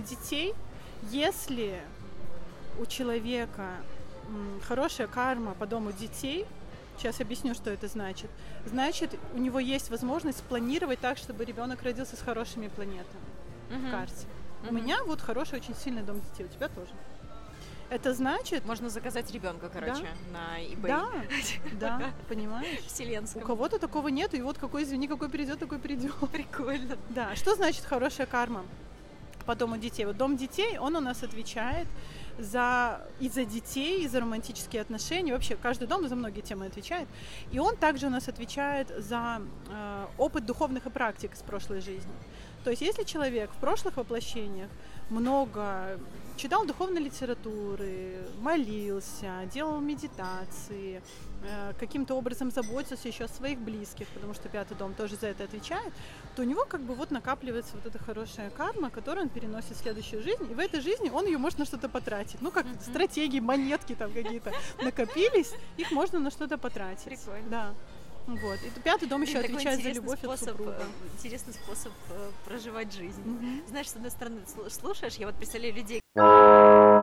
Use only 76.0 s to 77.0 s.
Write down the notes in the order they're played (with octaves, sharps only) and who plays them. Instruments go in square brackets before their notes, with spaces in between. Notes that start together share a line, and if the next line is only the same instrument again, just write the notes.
[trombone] G#2 [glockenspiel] B5 E6 G#6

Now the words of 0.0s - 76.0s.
детей, если у человека хорошая карма по дому детей, сейчас объясню, что это значит, значит, у него есть возможность спланировать так, чтобы ребенок родился с хорошими планетами Мгм. в карте. У Мгм. меня вот хороший, очень сильный дом детей, у тебя тоже. Это значит, Можно заказать ребенка, короче, на eBay. да, да, понимаешь? У Вселенском. кого-то такого нет, и вот какой, извини, какой придет, такой придет. Прикольно. Да, что значит хорошая карма по дому детей? Вот дом детей, он у нас отвечает за и за детей, и за романтические отношения. Вообще каждый дом за многие темы отвечает. И он также у нас отвечает за э, опыт духовных и практик с прошлой жизни. То есть если человек в прошлых воплощениях много читал духовной литературы, молился, делал медитации, э, каким-то образом заботился еще о своих близких, потому что пятый дом тоже за это отвечает, то у него как бы вот накапливается вот эта хорошая карма, которую он переносит в следующую жизнь, и в этой жизни он ее может на что-то потратить. Ну, как mm-hmm. стратегии, монетки там какие-то накопились, их можно на что-то потратить. Прикольно. Да. Вот. И пятый дом еще отвечает за любовь способ, от супруга. Интересный способ э, проживать жизнь. Mm-hmm. Знаешь, с одной стороны, слушаешь, я вот представляю людей,